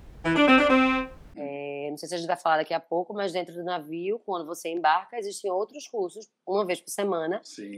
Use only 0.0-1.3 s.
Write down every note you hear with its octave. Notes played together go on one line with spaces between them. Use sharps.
E3
D4
C4
D4
C4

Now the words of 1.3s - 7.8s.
É, não sei se a gente vai falar daqui a pouco, mas dentro do navio, quando você embarca, existem outros cursos, uma vez por semana, Sim.